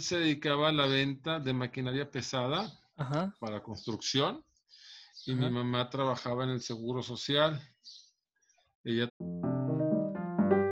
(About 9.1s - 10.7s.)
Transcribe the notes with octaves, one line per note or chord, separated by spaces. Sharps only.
F2
C3 D4
D#3
D#4
G3
F3 F4
G2
G4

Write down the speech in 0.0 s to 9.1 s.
se dedicaba a la venta de maquinaria pesada para construcción y mi mamá trabajaba en el Seguro Social. Ella